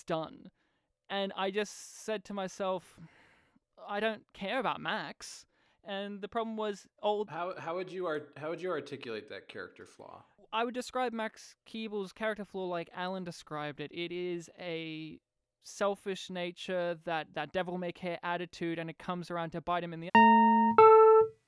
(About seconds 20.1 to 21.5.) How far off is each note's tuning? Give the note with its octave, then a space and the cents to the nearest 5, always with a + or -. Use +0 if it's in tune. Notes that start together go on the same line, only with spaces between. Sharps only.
A3 +0 A#5 -15
A4 +0 E6 +20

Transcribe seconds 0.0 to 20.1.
done. And I just said to myself, I don't care about Max. And the problem was, old. How how would you art how would you articulate that character flaw? I would describe Max Keeble's character flaw like Alan described it. It is a selfish nature, that, that devil may care attitude, and it comes around to bite him in the